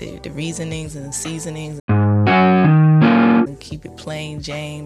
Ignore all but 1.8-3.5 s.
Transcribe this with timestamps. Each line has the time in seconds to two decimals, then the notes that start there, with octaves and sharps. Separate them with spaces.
1.89 G#2
2.27 F#3 C#4 F#4
2.64 D#3
3.02 A#3 C#4 F4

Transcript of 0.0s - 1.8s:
the, the reasonings and the seasonings